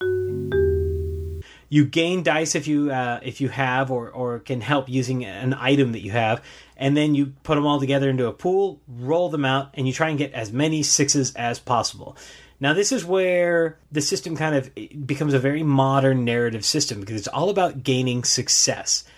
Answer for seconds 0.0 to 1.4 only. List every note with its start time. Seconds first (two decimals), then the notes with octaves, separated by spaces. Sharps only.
0.01 G2 F#4
0.27 D3 A3 C4
0.52 E2 G4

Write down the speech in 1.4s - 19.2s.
you gain dice if you uh, if you have or or can help using an item that you have, and then you put them all together into a pool, roll them out, and you try and get as many sixes as possible. Now, this is where the system kind of becomes a very modern narrative system because it's all about gaining success.